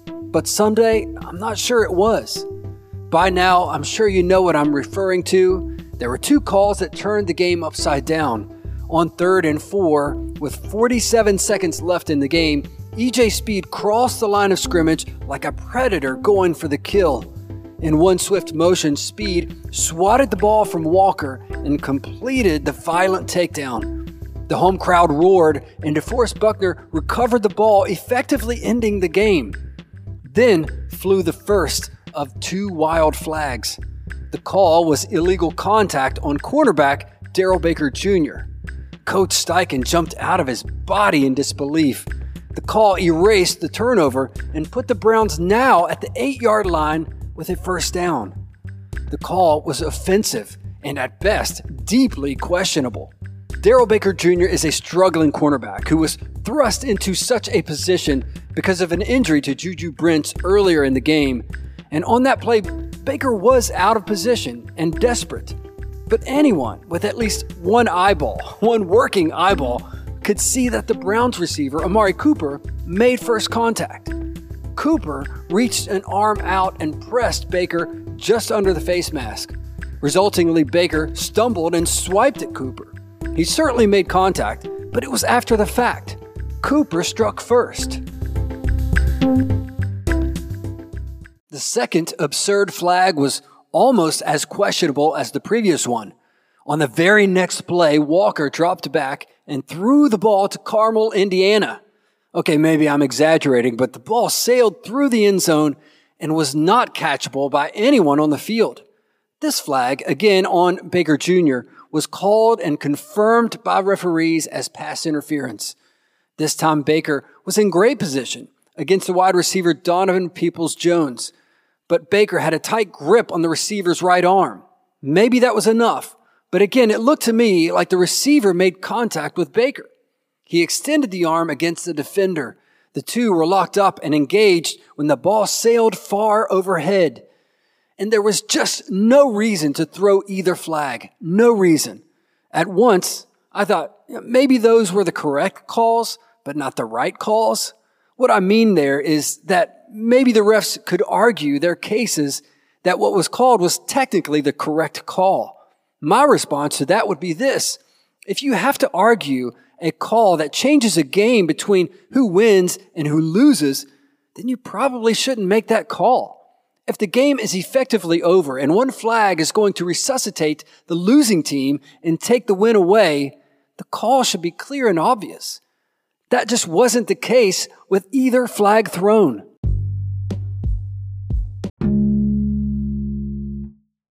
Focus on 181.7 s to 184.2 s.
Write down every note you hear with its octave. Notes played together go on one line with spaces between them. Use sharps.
C#2 G#3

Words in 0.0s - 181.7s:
But Sunday, I'm not sure it was. By now, I'm sure you know what I'm referring to. There were two calls that turned the game upside down. On third and four, with 47 seconds left in the game, EJ Speed crossed the line of scrimmage like a predator going for the kill. in one swift motion, Speed swatted the ball from Walker and completed the violent takedown. The home crowd roared, and DeForest Buckner recovered the ball, effectively ending the game. Then flew the first of two wild flags. The call was illegal contact on cornerback Darrell Baker Jr. Coach Steichen jumped out of his body in disbelief. The call erased the turnover and put the Browns now at the eight yard line with a first down. The call was offensive and at best deeply questionable. Darrell Baker Jr. is a struggling cornerback who was thrust into such a position because of an injury to Juju Brents earlier in the game. And on that play, Baker was out of position and desperate. But anyone with at least one eyeball, one working eyeball, could see that the Browns receiver, Amari Cooper, made first contact. Cooper reached an arm out and pressed Baker just under the face mask. Resultingly, Baker stumbled and swiped at Cooper. He certainly made contact, but it was after the fact. Cooper struck first. The second absurd flag was almost as questionable as the previous one. On the very next play, Walker dropped back and threw the ball to Carmel, Indiana. Okay, maybe I'm exaggerating, but the ball sailed through the end zone and was not catchable by anyone on the field. This flag, again on Baker Jr., was called and confirmed by referees as pass interference. This time Baker was in great position against the wide receiver Donovan Peoples Jones but Baker had a tight grip on the receiver's right arm. Maybe that was enough, but again, it looked to me like the receiver made contact with Baker. He extended the arm against the defender. The two were locked up and engaged when the ball sailed far overhead. And there was just no reason to throw either flag. No reason. At once, I thought maybe those were the correct calls, but not the right calls. What I mean there is that maybe the refs could argue their cases that what was called was technically the correct call. My response to that would be this. If you have to argue a call that changes a game between who wins and who loses, then you probably shouldn't make that call. If the game is effectively over and one flag is going to resuscitate the losing team and take the win away, the call should be clear and obvious. That just wasn't the case with either flag thrown.